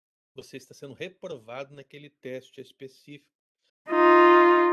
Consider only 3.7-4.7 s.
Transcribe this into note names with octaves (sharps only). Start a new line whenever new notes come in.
D#4 F4